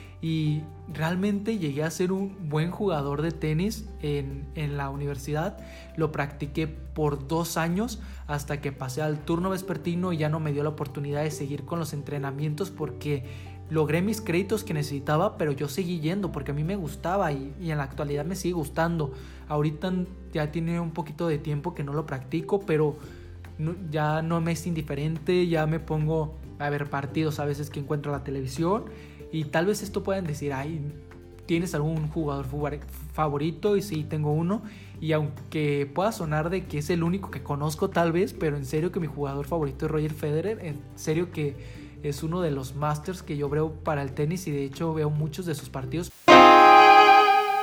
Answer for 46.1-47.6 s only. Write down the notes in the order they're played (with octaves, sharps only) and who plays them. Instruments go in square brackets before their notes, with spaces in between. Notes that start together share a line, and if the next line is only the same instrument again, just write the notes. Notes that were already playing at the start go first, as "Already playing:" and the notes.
[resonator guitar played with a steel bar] C4 D#4 F4 [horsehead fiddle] G#4 G5